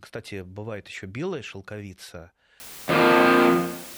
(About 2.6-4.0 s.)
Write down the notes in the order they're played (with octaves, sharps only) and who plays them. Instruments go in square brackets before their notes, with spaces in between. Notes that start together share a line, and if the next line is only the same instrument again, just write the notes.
[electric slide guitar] F2 F3 A#3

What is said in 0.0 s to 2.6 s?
Кстати, бывает еще белая шелковица.